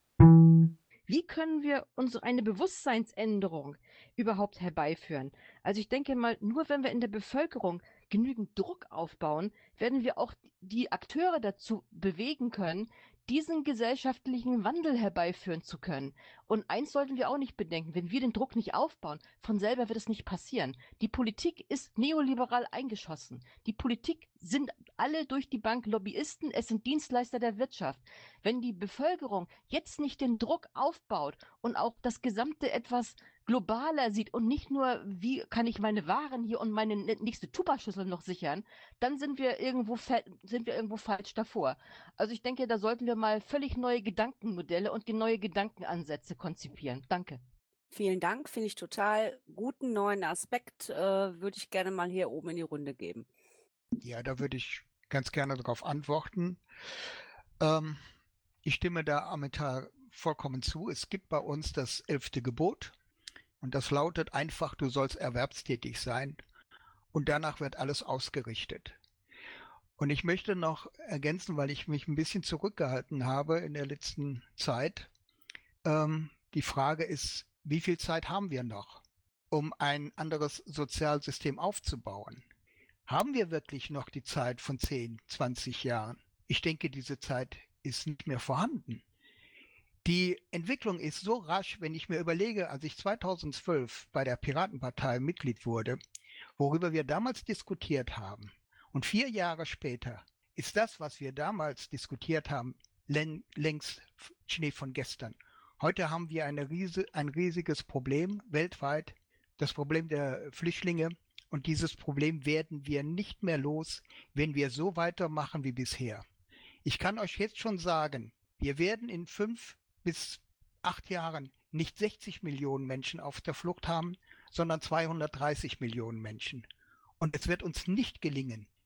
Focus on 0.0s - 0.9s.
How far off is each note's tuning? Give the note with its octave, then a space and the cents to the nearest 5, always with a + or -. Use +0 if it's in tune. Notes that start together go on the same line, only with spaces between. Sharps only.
E3 -10